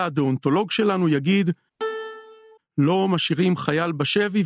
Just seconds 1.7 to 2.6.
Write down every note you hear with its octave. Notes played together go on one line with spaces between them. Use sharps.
A4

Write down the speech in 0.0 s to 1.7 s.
הדאונטולוג שלנו יגיד,